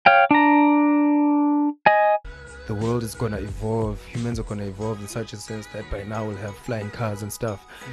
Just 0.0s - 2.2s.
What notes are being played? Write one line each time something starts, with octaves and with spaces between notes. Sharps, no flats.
C#5 F5 G5
D4 A#5
D#5 G#5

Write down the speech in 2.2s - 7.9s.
the world is gonna evolve, humans are gonna evolve in such a sense that by now we'll have flying cars and stuff.